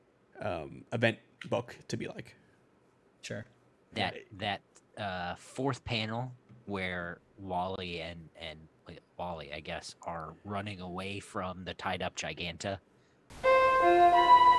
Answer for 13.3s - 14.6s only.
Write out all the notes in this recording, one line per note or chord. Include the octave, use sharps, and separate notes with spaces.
C5
F4
B5